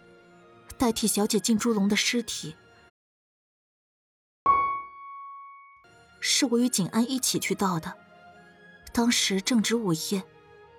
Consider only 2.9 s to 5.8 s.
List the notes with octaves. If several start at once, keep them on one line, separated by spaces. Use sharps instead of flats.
C#6